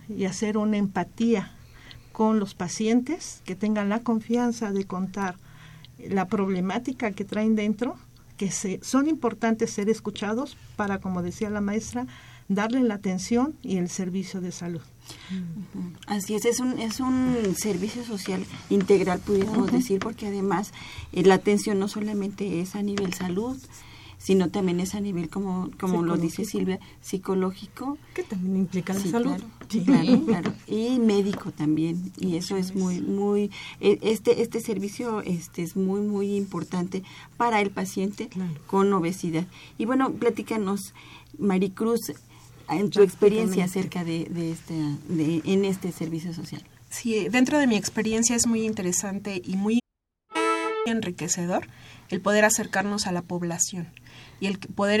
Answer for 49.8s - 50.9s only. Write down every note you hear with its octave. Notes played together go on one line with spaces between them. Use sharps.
E4 A4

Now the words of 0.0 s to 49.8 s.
y hacer una empatía con los pacientes, que tengan la confianza de contar la problemática que traen dentro, que se, son importantes ser escuchados para, como decía la maestra, darle la atención y el servicio de salud. Así es, es un, es un servicio social integral, pudiéramos decir, porque además eh, la atención no solamente es a nivel salud, sino también es a nivel, como, como lo dice Silvia, psicológico. Que también implica la salud. Claro, claro, Y médico también. Y eso es muy, muy, e, este, este servicio este es muy, muy importante para el paciente con obesidad. Y bueno, platícanos, Maricruz, en tu experiencia acerca de, este, de, en este servicio social. Sí, dentro de mi experiencia es muy interesante y muy